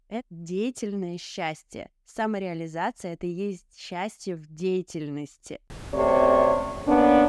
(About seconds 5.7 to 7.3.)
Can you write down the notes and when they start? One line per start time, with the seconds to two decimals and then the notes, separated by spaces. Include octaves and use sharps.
5.94 F#2 C3 A3 C#5 D5
6.87 A#3 B3 C#4 D4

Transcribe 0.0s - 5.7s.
Это деятельное счастье. Самореализация— это и есть счастье в деятельности.